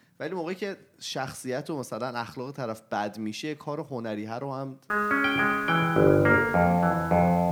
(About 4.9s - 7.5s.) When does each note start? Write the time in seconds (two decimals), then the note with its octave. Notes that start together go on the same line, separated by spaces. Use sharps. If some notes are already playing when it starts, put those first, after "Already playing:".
Already playing: G#3
5.11 C#4
5.24 G5
5.39 G#3
5.68 E3 G5
5.96 G1
6.25 A#3
6.54 F2
6.83 E3
7.11 F2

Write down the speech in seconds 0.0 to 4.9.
ولی موقعی که شخصیت و مثلا اخلاق طرف بد میشه کار هنری ها رو هم